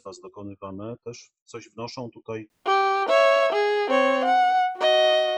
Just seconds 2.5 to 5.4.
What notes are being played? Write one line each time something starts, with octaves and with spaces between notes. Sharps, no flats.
G4
C#5 E5
G#4
C4 C#5
F#5
F#4 D#5